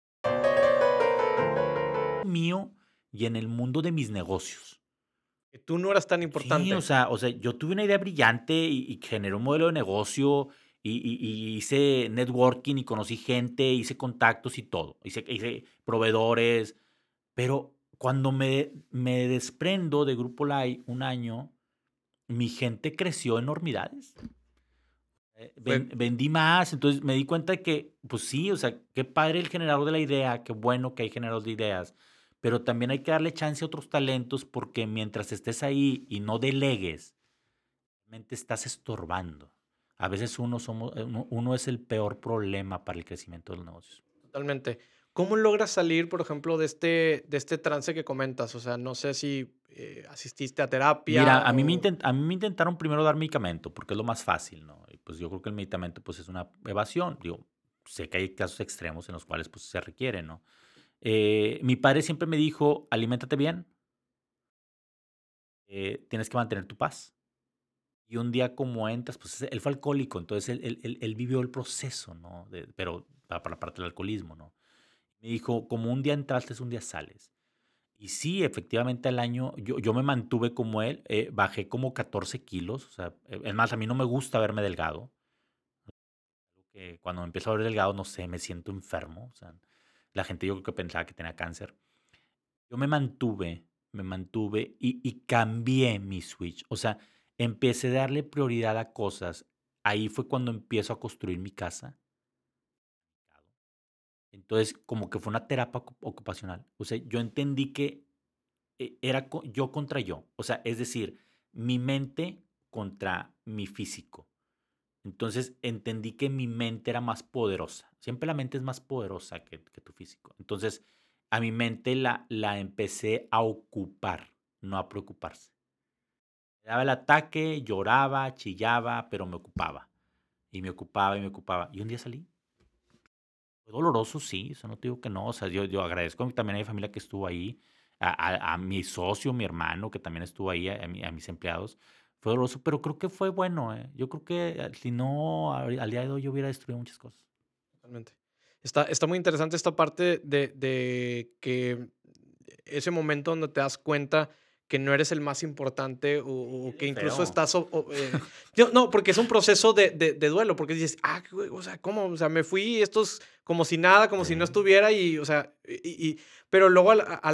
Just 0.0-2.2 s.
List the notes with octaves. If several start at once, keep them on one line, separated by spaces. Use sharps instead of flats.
C#2 B2 C5 D5
C#5 D#5
C#5
C5 D5
B4 C#5
A#4 C5
A4 B4
D2 D3 F3 A#4 C5
B4 C#5
A#4 C5
A4 B4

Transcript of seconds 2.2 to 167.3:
mío y en el mundo de mis negocios. Que tú no eras tan importante. Sí, o sea, o sea, yo tuve una idea brillante y, y generé un modelo de negocio y, y- y hice networking y conocí gente, hice contactos y todo. Hice, hice proveedores. Pero cuando me, me desprendo de Grupo Lai un año, mi gente creció enormidades. Eh, ven- vendí más, entonces me di cuenta de que, pues sí, o sea, qué padre el generador de la idea, qué bueno que hay generadores de ideas, pero también hay que darle chance a otros talentos porque mientras estés ahí y no delegues, realmente estás estorbando. A veces uno, somos, eh, uno, uno es el peor problema para el crecimiento de los negocios. Totalmente. ¿Cómo logras salir, por ejemplo, de este, de este trance que comentas? O sea, no sé si eh, asististe a terapia. Mira, a mí, me o- a mí me intentaron primero dar medicamento porque es lo más fácil, ¿no? Y pues yo creo que el medicamento pues es una evasión. Digo, sé que hay casos extremos en los cuales pues se requiere, ¿no? Eh, mi padre siempre me dijo, aliméntate bien, eh, tienes que mantener tu paz. Y un día como entras, pues él fue alcohólico, entonces él, él- él- él vivió el proceso, ¿no? De- pero para, para la parte del alcoholismo, ¿no? Me dijo, como un día entraste, un día sales. Y sí, efectivamente al año yo, yo me mantuve como él, eh, bajé como 14 kilos, o sea, eh, es más, a mí no me gusta verme delgado. Cuando me empiezo a ver delgado, no sé, me siento enfermo. O sea, la gente yo creo que pensaba que tenía cáncer. Yo me mantuve, me mantuve y, y cambié mi switch. O sea, empecé a darle prioridad a cosas. Ahí fue cuando empiezo a construir mi casa. Entonces, como que fue una terapia ocu- ocupacional. O sea, yo entendí que eh, era yo contra yo. O sea, es decir, mi mente contra mi físico. Entonces entendí que mi mente era más poderosa. Siempre la mente es más poderosa que, que tu físico. Entonces a mi mente la, la empecé a ocupar, no a preocuparse. Me daba el ataque, lloraba, chillaba, pero me ocupaba. Y me ocupaba y me ocupaba. Y un día salí. Fue doloroso, sí, eso no te digo que no. O sea, yo, yo agradezco también a mi familia que estuvo ahí, a, a- a mi socio, mi hermano, que también estuvo ahí, a, a mis empleados. Fue doloroso, pero creo que fue bueno. eh. Yo creo que eh, si no, al día de hoy yo hubiera destruido muchas cosas. Totalmente. Está, está muy interesante esta parte de, de que ese momento donde te das cuenta que no eres el más importante o, o que incluso feo. estás... o- o, eh, yo- no, porque es un proceso de, de- de duelo, porque dices, ah, o sea, ¿cómo? O sea, me fui, esto es como si nada, como si no estuviera y, o sea, y, y- pero luego a la, a